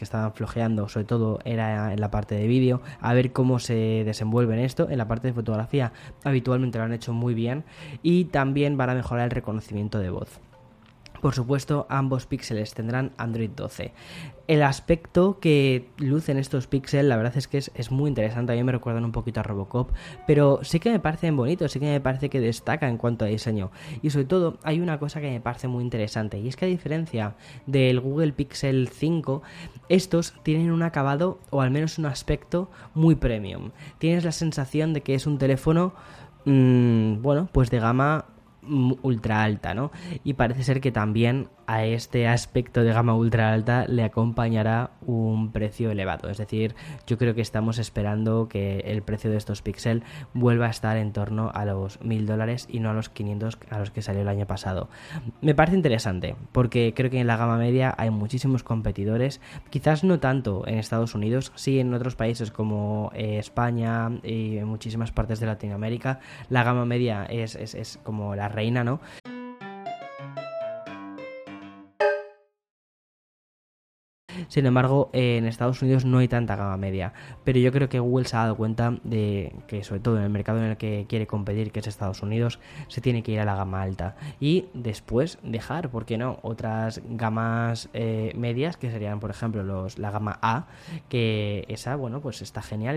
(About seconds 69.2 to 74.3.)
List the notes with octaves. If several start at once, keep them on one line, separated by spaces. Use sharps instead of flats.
B3
G3
F5
C#5
C#3
E5
A#2
G2
C5
G2
G2
G#4 D5 G#5 G6